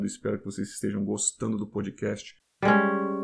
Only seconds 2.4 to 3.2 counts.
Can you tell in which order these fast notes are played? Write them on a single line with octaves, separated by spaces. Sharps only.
G3 G#3 C#4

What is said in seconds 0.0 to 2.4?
Espero que vocês estejam gostando do podcast.